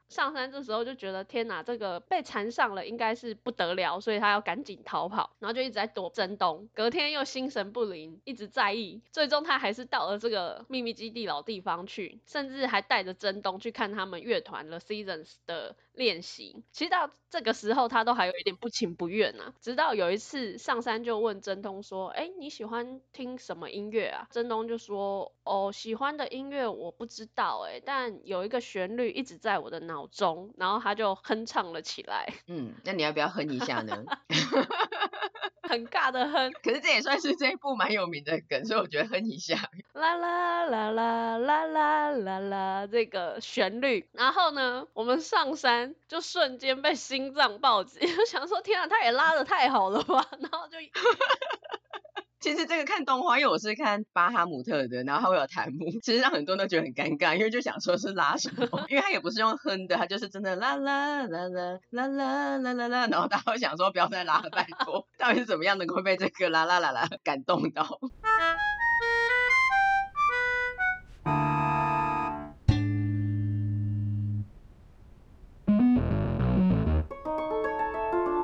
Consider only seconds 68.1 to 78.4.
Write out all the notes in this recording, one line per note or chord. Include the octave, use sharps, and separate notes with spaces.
A4
E4
G#5
A#5
A#4
B4
C6
G5
D6
B4
F#5
D2 A#3 E4 A5 D#6
G#2 D4
G#3
B3
E1
G#1
F1
B1
F#3
A1
D#2
C#5
D#4
C#6
A4
C#5
A5
E5
F4
D4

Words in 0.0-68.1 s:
上山这时候就觉得天哪，这个被缠上了应该是不得了，所以他要赶紧逃跑，然后就一直在躲真东。隔天又心神不宁，一直在意，最终他还是到了这个秘密基地老地方去，甚至还带着真东去看他们乐团 The Seasons 的练习。其实到这个时候他都还有一点不情不愿啊，直到有一次上山就问真东说：“哎，你喜欢听什么音乐啊？”真东就说：“哦，喜欢的音乐我不知道哎，但有一个旋律一直在我的脑中，然后他就哼唱了起来。”嗯，那你要不要哼一下呢？很尬的哼， 可是这也算是这一部蛮有名的梗，所以我觉得哼一下。啦啦啦啦啦啦啦啦，这个旋律，然后呢，我们上山就瞬间被心脏暴击，就 想说天啊，他也拉的太好了吧，然后就。其实这个看动画，因为我是看巴哈姆特的，然后它会有弹幕， 其实让很多人都觉得很尴尬，因为就想说是拉什么， 因为他也不是用哼的，他就是真的啦啦啦啦啦啦啦啦啦，然后大家会想说不要再拉了，拜托， 到底是怎么样能够被这个啦啦啦啦感动到？